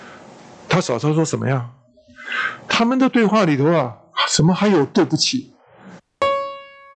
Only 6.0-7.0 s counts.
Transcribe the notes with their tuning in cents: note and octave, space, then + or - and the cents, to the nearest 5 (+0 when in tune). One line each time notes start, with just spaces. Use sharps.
C#5 +0